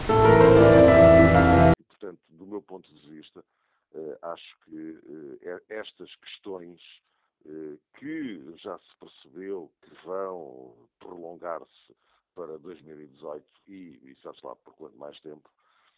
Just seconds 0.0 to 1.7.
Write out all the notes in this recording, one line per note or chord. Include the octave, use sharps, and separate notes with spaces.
A2 A4
E3 A#4
A2 C5
E3 D5
F2 D5
E3 E5
F2
E3
F2 F5
C3 E3